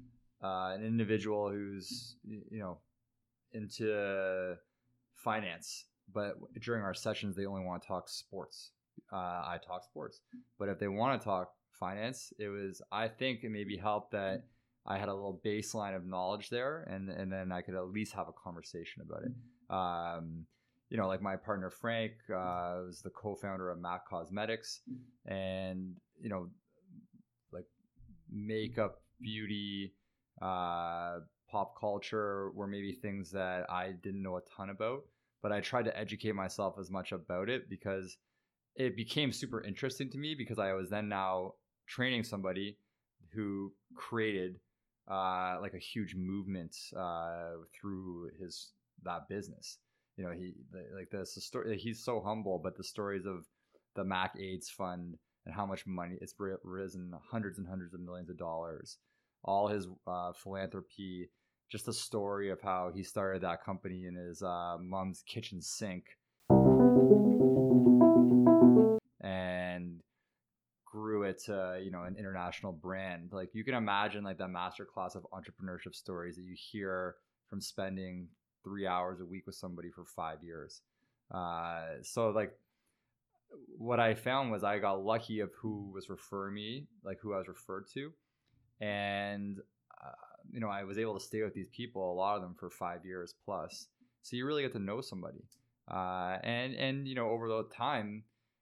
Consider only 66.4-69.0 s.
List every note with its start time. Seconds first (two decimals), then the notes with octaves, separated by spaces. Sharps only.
66.50 C2
66.65 C3
66.79 B3
66.96 C3
67.10 G#3
67.25 B3
67.40 C3
67.56 C3
67.70 B2
67.86 B2
68.01 E4
68.15 B2
68.31 B2
68.46 E4
68.61 B2
68.76 A3